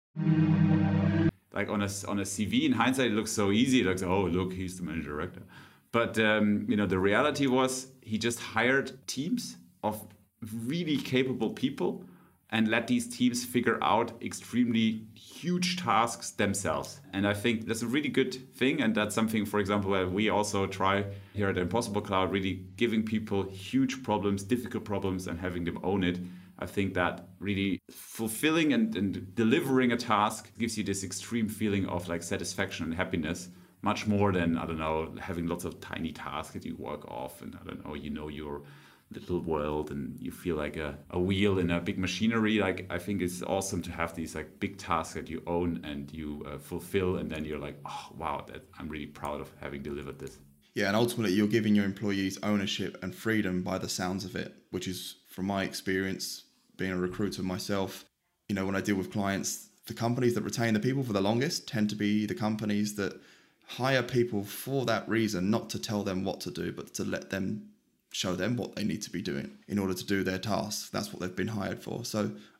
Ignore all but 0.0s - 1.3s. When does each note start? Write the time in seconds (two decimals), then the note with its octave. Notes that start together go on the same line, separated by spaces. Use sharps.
0.14 G2 D#3 E3 G3 D#4
0.96 E3 E4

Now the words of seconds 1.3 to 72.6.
like on a on a CV, in hindsight, it looks so easy. It looks, oh, look, he's the manager director. But um, you know, the reality was he just hired teams of really capable people and let these teams figure out extremely huge tasks themselves. And I think that's a really good thing. And that's something, for example, where we also try here at Impossible Cloud, really giving people huge problems, difficult problems, and having them own it. I think that really fulfilling and, and delivering a task gives you this extreme feeling of like satisfaction and happiness much more than I don't know having lots of tiny tasks that you work off and I don't know you know you're little world and you feel like a, a wheel in a big machinery like i think it's awesome to have these like big tasks that you own and you uh, fulfill and then you're like oh wow that i'm really proud of having delivered this. Yeah and ultimately you're giving your employees ownership and freedom by the sounds of it which is from my experience being a recruiter myself you know when i deal with clients the companies that retain the people for the longest tend to be the companies that hire people for that reason not to tell them what to do but to let them show them what they need to be doing in order to do their tasks. That's what they've been hired for. So